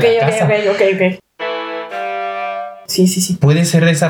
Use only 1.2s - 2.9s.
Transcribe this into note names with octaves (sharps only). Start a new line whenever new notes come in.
E3 A3
G3 F5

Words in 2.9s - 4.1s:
Sí, sí, sí. puede ser de esa